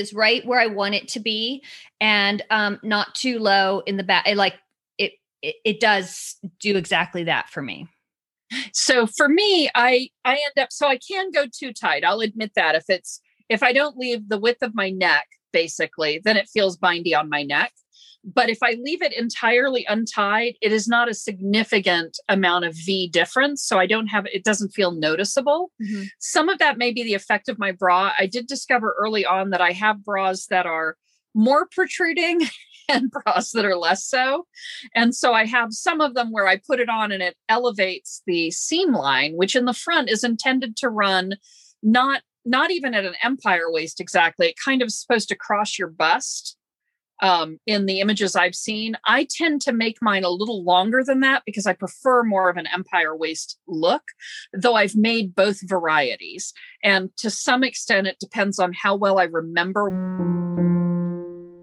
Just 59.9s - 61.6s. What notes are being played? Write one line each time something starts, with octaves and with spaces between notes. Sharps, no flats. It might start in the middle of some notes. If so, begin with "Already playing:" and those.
Already playing: F#3
F3
F3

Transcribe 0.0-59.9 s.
is right where I want it to be and um, not too low in the back. It, like it, it, it does do exactly that for me. So for me, I I end up so I can go too tight. I'll admit that if it's if I don't leave the width of my neck, basically, then it feels bindy on my neck. But if I leave it entirely untied, it is not a significant amount of V difference. So I don't have it doesn't feel noticeable. Mm-hmm. Some of that may be the effect of my bra. I did discover early on that I have bras that are more protruding and bras that are less so. And so I have some of them where I put it on and it elevates the seam line, which in the front is intended to run not not even at an empire waist exactly. It kind of supposed to cross your bust um, in the images I've seen. I tend to make mine a little longer than that because I prefer more of an empire waist look, though I've made both varieties. And to some extent, it depends on how well I remember